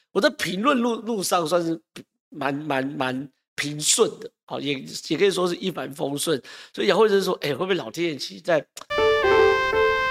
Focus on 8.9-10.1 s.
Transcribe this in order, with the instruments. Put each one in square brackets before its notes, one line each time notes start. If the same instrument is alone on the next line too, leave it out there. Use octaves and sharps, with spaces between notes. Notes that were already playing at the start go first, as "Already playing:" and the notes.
Already playing: [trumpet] D5
[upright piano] A4
[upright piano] G4 [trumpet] C5
[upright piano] A4
G4
[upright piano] A4 [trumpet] C5